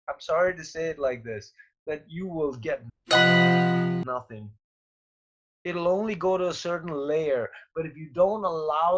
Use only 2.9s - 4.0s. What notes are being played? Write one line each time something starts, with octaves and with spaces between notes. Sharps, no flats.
C3 F3 D#5 F#5 B5